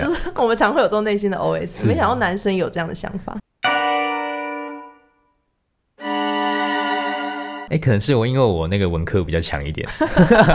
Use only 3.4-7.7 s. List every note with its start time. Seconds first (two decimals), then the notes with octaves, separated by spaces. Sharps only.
3.64 D4 A#4 B4 D5 F#5
6.01 G#3 D4 F#5 A#5 B5